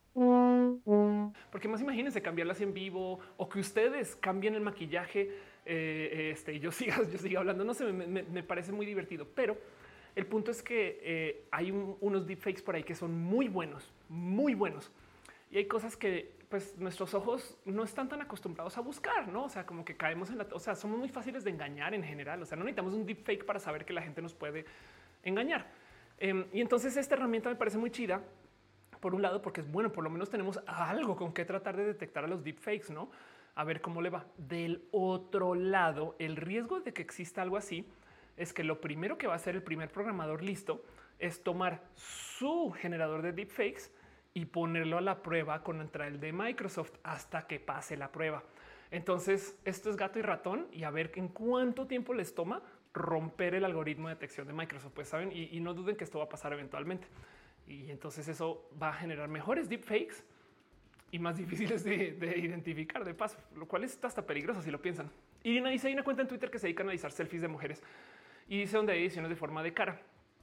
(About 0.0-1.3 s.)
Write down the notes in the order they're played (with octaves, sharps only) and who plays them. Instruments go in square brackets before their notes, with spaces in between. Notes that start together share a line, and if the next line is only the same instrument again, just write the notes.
[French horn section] B3
G#3